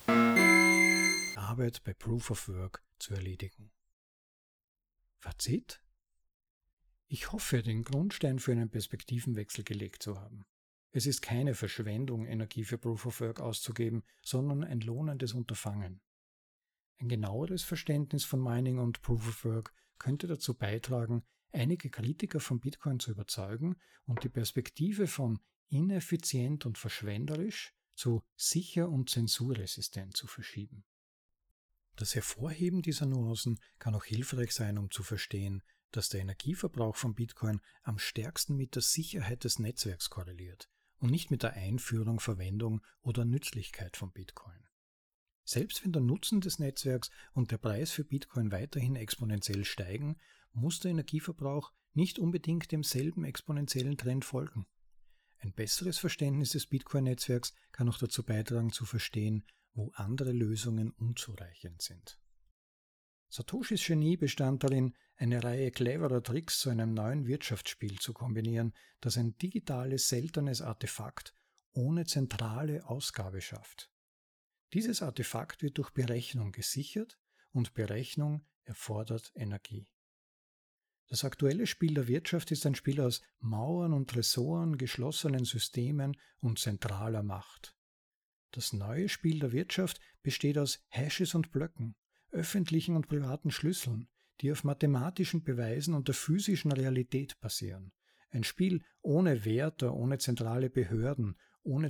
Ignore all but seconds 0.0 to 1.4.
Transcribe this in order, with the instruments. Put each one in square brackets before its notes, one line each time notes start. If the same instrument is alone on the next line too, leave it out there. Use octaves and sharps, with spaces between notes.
[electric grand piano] A#2 A#3 E5
[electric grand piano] F#3 E4 [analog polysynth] C7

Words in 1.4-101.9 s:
Arbeit bei Proof of Work zu erledigen. Fazit? Ich hoffe, den Grundstein für einen Perspektivenwechsel gelegt zu haben. Es ist keine Verschwendung, Energie für Proof of Work auszugeben, sondern ein lohnendes Unterfangen. Ein genaueres Verständnis von Mining und Proof of Work könnte dazu beitragen, einige Kritiker von Bitcoin zu überzeugen und die Perspektive von ineffizient und verschwenderisch zu sicher und zensurresistent zu verschieben. Das Hervorheben dieser Nuancen kann auch hilfreich sein, um zu verstehen, dass der Energieverbrauch von Bitcoin am stärksten mit der Sicherheit des Netzwerks korreliert und nicht mit der Einführung, Verwendung oder Nützlichkeit von Bitcoin. Selbst wenn der Nutzen des Netzwerks und der Preis für Bitcoin weiterhin exponentiell steigen, muss der Energieverbrauch nicht unbedingt demselben exponentiellen Trend folgen. Ein besseres Verständnis des Bitcoin-Netzwerks kann auch dazu beitragen zu verstehen, wo andere Lösungen unzureichend sind. Satoshis Genie bestand darin, eine Reihe cleverer Tricks zu einem neuen Wirtschaftsspiel zu kombinieren, das ein digitales, seltenes Artefakt ohne zentrale Ausgabe schafft. Dieses Artefakt wird durch Berechnung gesichert und Berechnung erfordert Energie. Das aktuelle Spiel der Wirtschaft ist ein Spiel aus Mauern und Tresoren, geschlossenen Systemen und zentraler Macht. Das neue Spiel der Wirtschaft besteht aus Hashes und Blöcken, öffentlichen und privaten Schlüsseln, die auf mathematischen Beweisen und der physischen Realität basieren. Ein Spiel ohne Werte, ohne zentrale Behörden, ohne